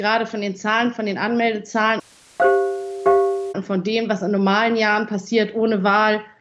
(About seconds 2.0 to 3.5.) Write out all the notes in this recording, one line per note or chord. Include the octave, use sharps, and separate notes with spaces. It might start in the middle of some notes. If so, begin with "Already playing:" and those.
G4 C5 F5
G4 C5 F5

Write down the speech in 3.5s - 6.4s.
und von dem, was in normalen Jahren passiert ohne Wahl,